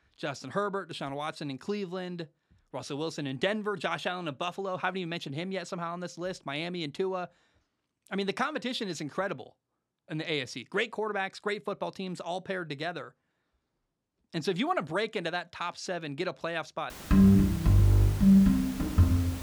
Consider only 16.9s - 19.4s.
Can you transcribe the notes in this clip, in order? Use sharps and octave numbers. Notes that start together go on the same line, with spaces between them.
G2
E3
G1
G3
C4
D#4
F2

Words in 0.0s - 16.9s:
Justin Herbert, Deshaun Watson in Cleveland, Russell Wilson in Denver, Josh Allen in Buffalo. Haven't even mentioned him yet somehow on this list. Miami and Tua. I mean, the competition is incredible in the AFC. Great quarterbacks, great football teams, all paired together. And so if you want to break into that top seven, get a playoff spot